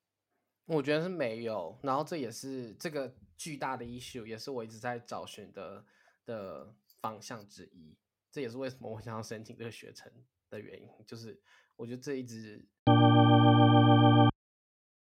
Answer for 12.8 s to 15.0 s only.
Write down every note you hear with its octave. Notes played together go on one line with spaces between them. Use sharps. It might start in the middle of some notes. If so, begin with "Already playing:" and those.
A#2 D4 G5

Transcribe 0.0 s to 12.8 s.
我觉得是没有，然后这也是这个巨大的 issue，也是我一直在找寻的 的方向之一。这也是为什么我想要申请这个学程的原因，就是我觉得这一直